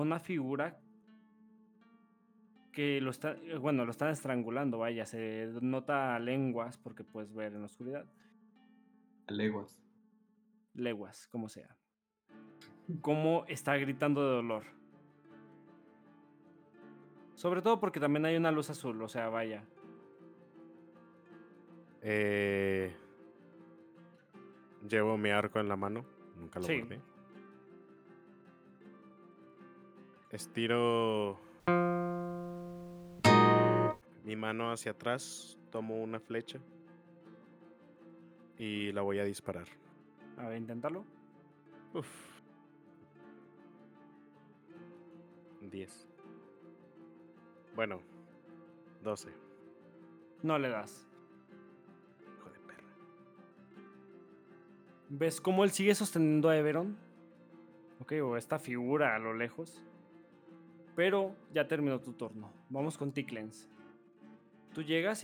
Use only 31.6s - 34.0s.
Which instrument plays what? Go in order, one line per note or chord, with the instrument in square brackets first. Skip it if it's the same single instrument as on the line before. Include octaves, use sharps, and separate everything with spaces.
[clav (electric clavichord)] F3
[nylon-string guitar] A#2 F#3 G#3 [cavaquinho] D#4 D#5